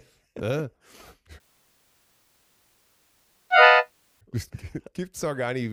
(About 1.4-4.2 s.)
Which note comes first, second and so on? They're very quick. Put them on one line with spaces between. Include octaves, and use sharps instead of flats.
F#5 F5 D#5 B4 A5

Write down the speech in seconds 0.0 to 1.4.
Äh?